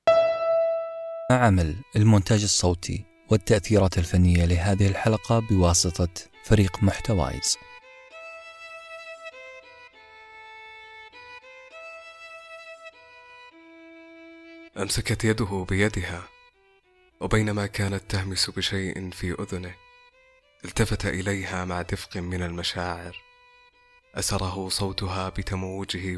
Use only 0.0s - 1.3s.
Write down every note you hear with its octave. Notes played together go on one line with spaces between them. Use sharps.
E5